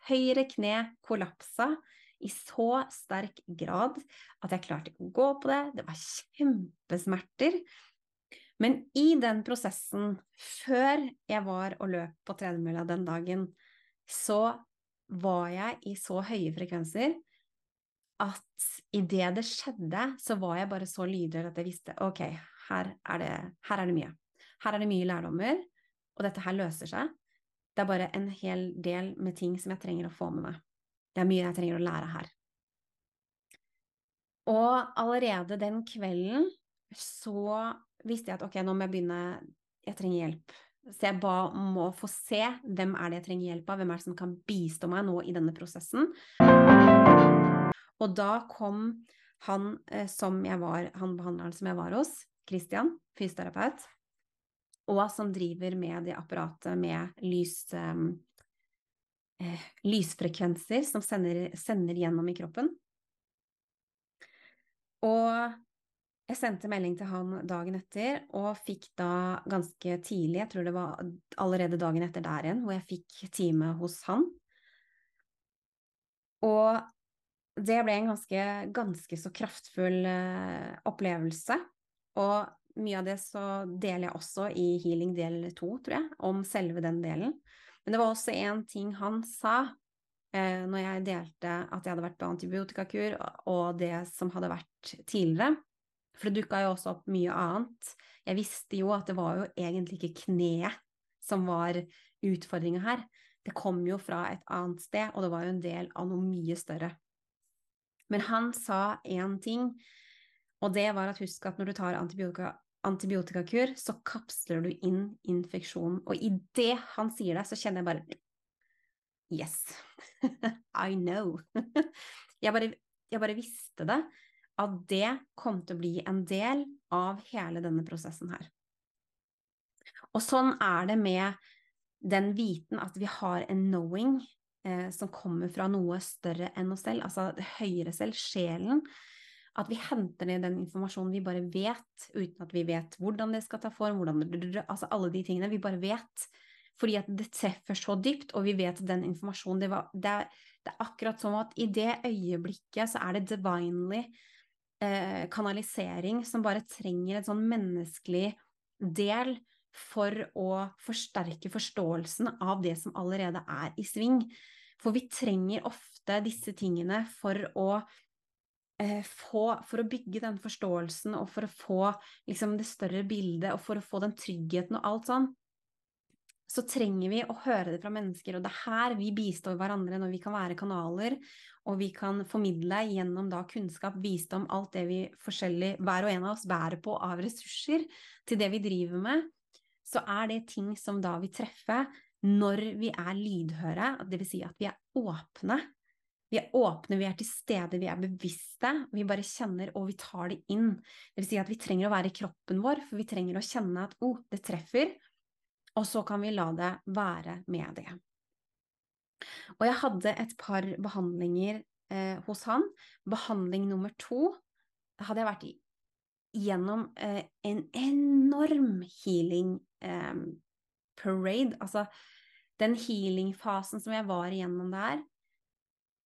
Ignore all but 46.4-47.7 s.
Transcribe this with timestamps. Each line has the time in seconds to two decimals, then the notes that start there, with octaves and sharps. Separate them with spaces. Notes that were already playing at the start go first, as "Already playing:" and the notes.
Already playing: A#2 F3 C4 E5
46.48 C5
46.67 A2 G3 C4 C5
46.87 E5
47.06 D3 F3 A#3 D4 C6